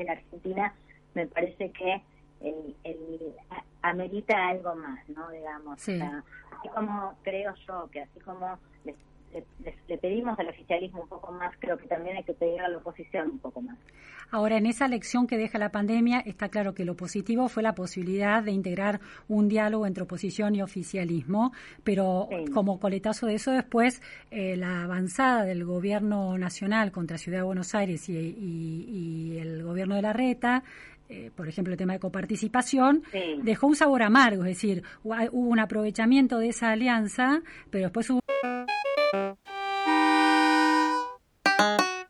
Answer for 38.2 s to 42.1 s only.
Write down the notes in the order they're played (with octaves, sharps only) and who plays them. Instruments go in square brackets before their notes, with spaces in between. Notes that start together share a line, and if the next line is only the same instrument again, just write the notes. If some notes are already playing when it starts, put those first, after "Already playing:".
[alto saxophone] C#5
B3
G#5
C#5
D5
G3
[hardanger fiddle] G4 G5
[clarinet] D#4 [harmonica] B4
[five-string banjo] G4
G#3
F#4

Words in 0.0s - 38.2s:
de la Argentina, me parece que el, el, amerita algo más, ¿no? Digamos, así como creo yo que así como le, pedimos al oficialismo un poco más, creo que también hay que pedir a la oposición un poco más. Ahora, en esa lección que deja la pandemia, está claro que lo positivo fue la posibilidad de integrar un diálogo entre oposición y oficialismo, pero como coletazo de eso después, eh, la avanzada del gobierno nacional contra Ciudad de Buenos Aires y, y el gobierno de la Reta, eh, por ejemplo, el tema de coparticipación, dejó un sabor amargo, es decir, hubo un aprovechamiento de esa alianza, pero después hubo